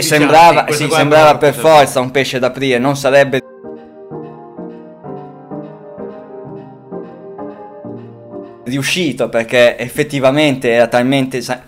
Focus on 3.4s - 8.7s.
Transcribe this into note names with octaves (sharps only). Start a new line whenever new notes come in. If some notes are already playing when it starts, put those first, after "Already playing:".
Already playing: A#3 G4 C5
A#3 D#4 G4
D#3 A#3 F4 G#4
F3 A#3 D#4
D3 G3 C4
D#3 G#3 D4
G#3 C4 G4 A#4
C3 D#3 G3
F3 A#3 D#4 G4 C5
G#3 D4 G#4 C5
A#2 G3 D4
G3 D4 F4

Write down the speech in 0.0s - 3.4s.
diciamo, sembrava, sì, questo sì, qua è sembrava per forza un pesce d'aprile, non sarebbe